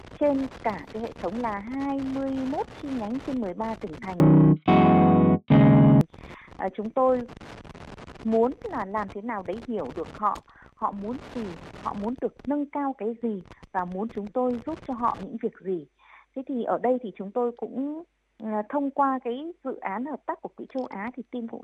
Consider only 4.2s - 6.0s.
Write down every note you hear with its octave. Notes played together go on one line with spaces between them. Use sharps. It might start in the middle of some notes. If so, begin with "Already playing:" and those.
Already playing: D#3 F#3 C#4
F#2 E3 G#3 B3 F#4
D#2 C#3 G#3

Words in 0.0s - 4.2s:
trên cả cái hệ thống là 21 chi nhánh trên 13 tỉnh thành.